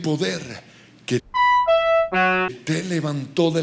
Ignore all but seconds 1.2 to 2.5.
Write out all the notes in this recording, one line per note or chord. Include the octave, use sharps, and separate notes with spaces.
B5
E5
F#3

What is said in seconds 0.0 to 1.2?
poder que